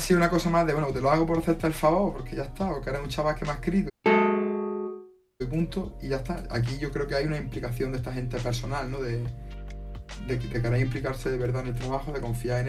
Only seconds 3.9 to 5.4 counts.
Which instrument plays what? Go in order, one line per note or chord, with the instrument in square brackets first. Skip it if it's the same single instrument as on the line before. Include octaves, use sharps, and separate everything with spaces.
[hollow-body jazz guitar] G#3 A4 [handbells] F#4 G#4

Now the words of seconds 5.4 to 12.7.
y punto, y ya está. Aquí yo creo que hay una implicación de esta gente personal, ¿no? De, de, de querer implicarse de verdad en el trabajo, de confiar en